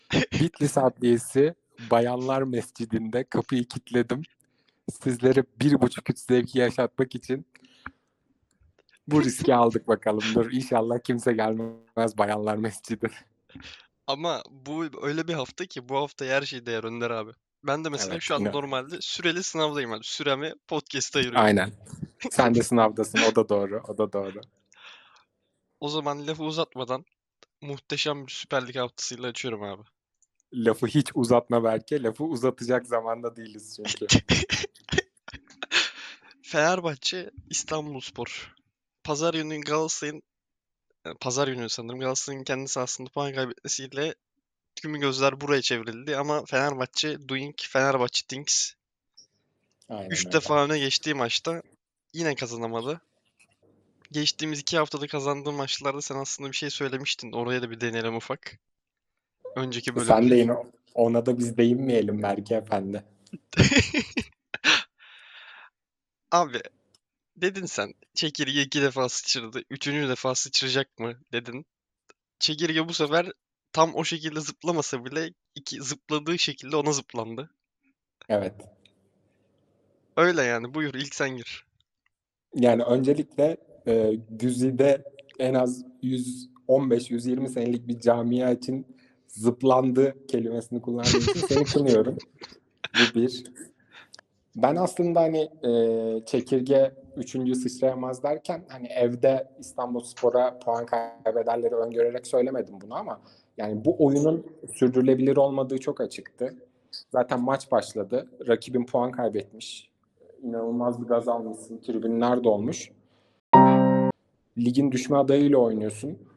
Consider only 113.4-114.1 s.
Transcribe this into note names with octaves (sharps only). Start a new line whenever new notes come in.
C3 G3 C4 A#5